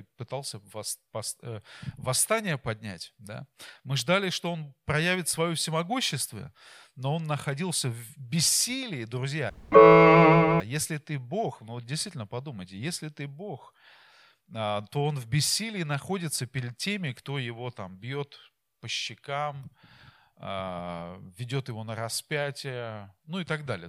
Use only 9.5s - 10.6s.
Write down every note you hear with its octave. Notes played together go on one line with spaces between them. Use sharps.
E3 A4 C#5 C#6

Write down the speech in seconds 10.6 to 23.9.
Если ты Бог, ну вот действительно подумайте, если ты Бог, то он в бессилии находится перед теми, кто его там бьет по щекам, а, ведет его на распятие, ну и так далее.